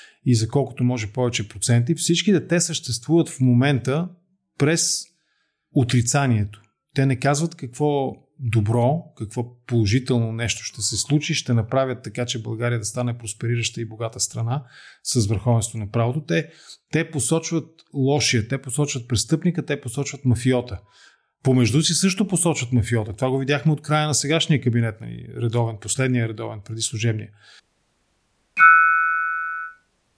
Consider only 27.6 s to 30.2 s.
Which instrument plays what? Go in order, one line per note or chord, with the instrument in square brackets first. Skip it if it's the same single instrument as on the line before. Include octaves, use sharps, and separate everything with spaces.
[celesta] E6 F#6 C#7 D#7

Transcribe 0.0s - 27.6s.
и за колкото може повече проценти, всички те съществуват в момента през отрицанието. Те не казват какво добро, какво положително нещо ще се случи, ще направят така, че България да стане просперираща и богата страна с върховенство на правото. Те, те посочват лошия, те посочват престъпника, те посочват мафиота. Помежду си също посочват мафиота. Това го видяхме от края на сегашния кабинет, нали, редовен, последния редовен, преди служебния.